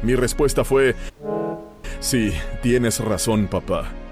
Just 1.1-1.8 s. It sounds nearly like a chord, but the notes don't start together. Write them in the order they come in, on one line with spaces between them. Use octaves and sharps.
D3 G#3 E3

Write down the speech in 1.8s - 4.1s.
sí, tienes razón, papá.